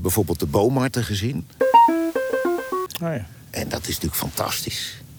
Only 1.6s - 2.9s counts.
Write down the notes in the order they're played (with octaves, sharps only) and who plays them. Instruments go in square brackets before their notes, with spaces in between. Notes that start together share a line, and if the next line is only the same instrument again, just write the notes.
[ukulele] C5
A#5
E4
C5
C5
F4
C5
F#4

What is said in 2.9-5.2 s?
Oh ja. En dat is natuurlijk fantastisch.